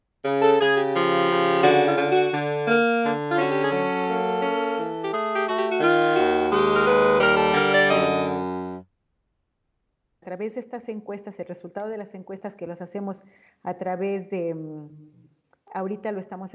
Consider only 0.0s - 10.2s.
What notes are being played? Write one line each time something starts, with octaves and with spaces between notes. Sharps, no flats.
C#3
A4
C#3 G#4
G4
F3
C#3
D3 F#4
F4
D3
F#4
D3
A#3
D3
F4
C#4 F#4
G4
G#4
F#3 A4
A#3
C#4
E3
G4
A3 G#4
G4
A3 F#4
G4
F#4
D#3 F4
D#2 F#4
G#3 G4
A#4
D#2 B4
G3 A#4
A4
D3 A#4
D5
F#2 D#5